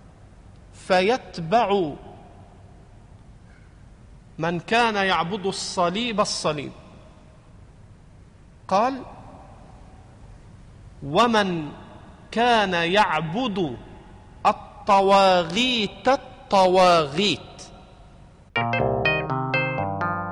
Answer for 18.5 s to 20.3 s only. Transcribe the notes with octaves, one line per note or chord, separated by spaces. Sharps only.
A#2 A#4
C5
C2
D#3 D#5
C3
D#3 C5
G2
F3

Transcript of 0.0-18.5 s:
فيتبع من كان يعبد الصليب الصليب. قال ومن كان يعبد الطواغيت الطواغيت.